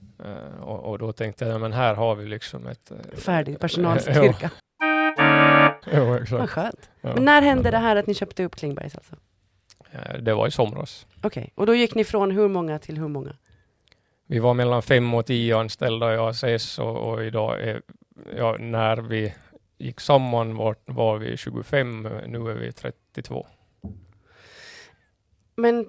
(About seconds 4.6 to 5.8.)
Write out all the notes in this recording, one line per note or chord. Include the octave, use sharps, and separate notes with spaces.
D#4 G5
D3 A#3 C#4 D#4 C#5 D5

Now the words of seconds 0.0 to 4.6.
Uh, och, och, då tänkte jag, men här har vi liksom ett... Uh, Färdig personalstyrka.